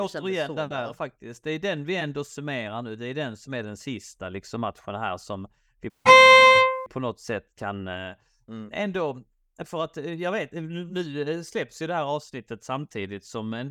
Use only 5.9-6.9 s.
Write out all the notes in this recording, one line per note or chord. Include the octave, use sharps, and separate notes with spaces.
C5